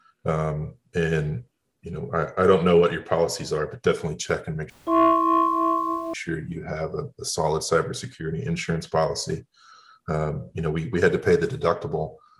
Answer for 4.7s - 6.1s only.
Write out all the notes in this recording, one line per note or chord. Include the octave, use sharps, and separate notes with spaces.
E4 E5 C6 C#6